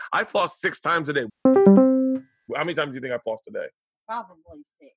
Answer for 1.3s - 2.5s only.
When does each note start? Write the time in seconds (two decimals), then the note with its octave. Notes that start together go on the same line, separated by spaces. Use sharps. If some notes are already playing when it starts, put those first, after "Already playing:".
1.45 C4
1.56 G4
1.66 G3
1.77 C4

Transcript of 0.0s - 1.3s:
I floss six times a day.